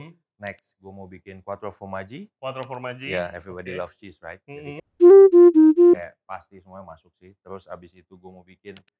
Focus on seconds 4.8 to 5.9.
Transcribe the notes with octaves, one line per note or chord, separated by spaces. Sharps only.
F4
G4
F4
D#4
F4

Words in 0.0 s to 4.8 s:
Mhm. Next gue mau bikin quattro formaggi. Quattro formaggi. Ya, everybody Oke. loves cheese, right? Jadi Mhm.